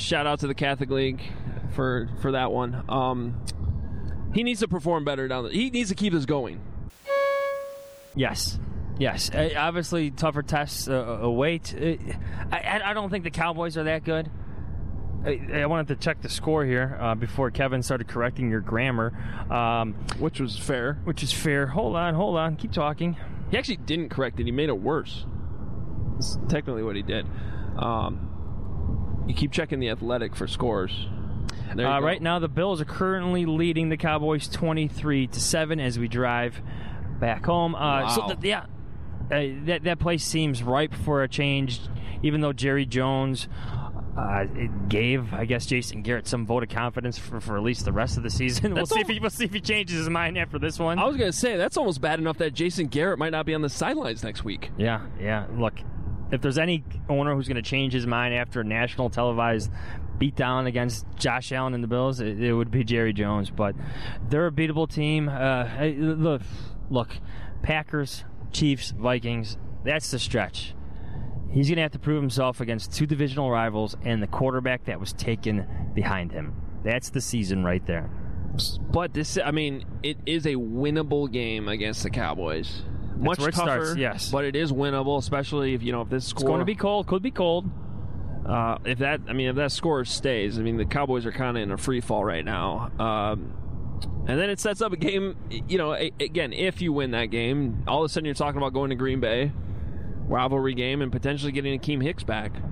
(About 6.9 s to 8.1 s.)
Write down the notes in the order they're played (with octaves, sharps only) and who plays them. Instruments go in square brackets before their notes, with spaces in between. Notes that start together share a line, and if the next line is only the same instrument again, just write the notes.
[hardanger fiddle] C#5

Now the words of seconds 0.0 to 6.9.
Shout out to the Catholic League for for that one. Um, he needs to perform better down. The, he needs to keep this going.